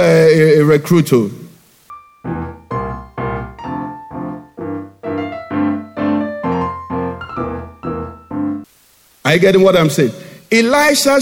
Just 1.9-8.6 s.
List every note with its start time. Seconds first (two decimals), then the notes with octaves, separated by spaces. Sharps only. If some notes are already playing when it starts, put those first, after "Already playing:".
Already playing: D6
2.24 F1 E2 E3
2.71 C2 A#2 G3 A#3 C6
3.17 C2 A#2 G3 A#3
3.59 A#5
3.64 D2 C3 F3 A5
4.11 D2 C3 F3
4.57 G2 E3 A#3
5.03 G2 E3 A#3 E5
5.18 F5
5.32 E5
5.51 G2 D3 A3 C4
5.97 G2 D3 A3 C4 D5
6.20 D5
6.43 F2 C3 F3 A#3 C6
6.52 A#5
6.61 C6
6.90 F2 C3 F3 A#3
7.21 F6
7.29 E6
7.36 F1 E2 E3 A#3 D6
7.83 F1 E2 E3 A#3 E6
8.31 G2 D3 A3 C4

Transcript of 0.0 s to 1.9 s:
a, a recruiter.